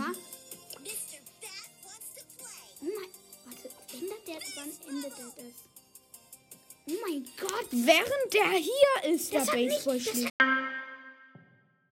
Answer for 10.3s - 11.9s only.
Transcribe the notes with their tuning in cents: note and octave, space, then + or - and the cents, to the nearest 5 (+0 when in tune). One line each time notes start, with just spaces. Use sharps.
C4 +10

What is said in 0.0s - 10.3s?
mal. Der, wann endet der das? Oh mein Gott. Während der hier ist, der Das hat, nicht, das Baseballschläger.